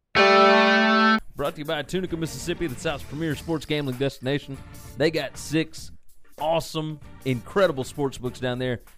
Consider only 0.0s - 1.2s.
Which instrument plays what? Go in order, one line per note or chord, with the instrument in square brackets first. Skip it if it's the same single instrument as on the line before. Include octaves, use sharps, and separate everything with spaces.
[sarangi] G3 [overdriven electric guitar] A3